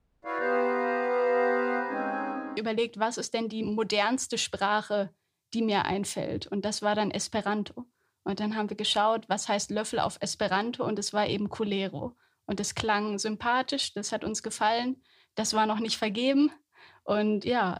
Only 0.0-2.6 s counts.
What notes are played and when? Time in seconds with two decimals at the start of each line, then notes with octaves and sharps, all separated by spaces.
0.25 E4 F#4 B4 C#5 D5 F5
0.40 B3 G4 B4 C5 F5 A#5
1.89 G#3 C4 C#4 D#4 G#5